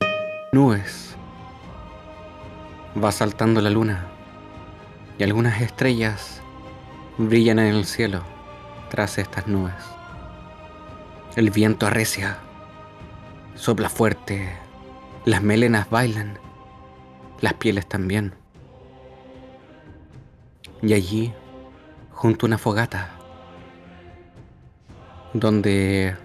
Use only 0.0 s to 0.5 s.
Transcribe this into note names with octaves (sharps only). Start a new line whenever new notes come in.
D#5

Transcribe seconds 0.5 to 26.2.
nubes, va saltando la luna y algunas estrellas brillan en el cielo tras estas nubes. El viento arrecia, sopla fuerte, las melenas bailan, las pieles también. Y allí, junto a una fogata, donde